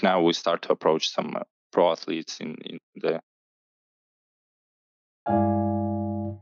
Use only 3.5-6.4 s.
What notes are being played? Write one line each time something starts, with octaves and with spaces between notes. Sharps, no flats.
G2 G#3 E4 D5 F5 G#5